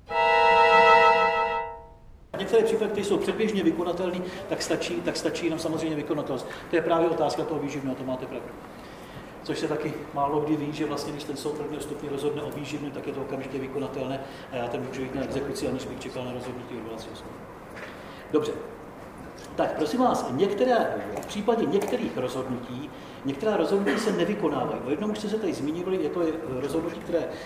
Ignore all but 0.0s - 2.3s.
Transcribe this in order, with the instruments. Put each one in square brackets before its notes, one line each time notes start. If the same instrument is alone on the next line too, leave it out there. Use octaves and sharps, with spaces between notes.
[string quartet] A#4 B4 E5 G#5 A#5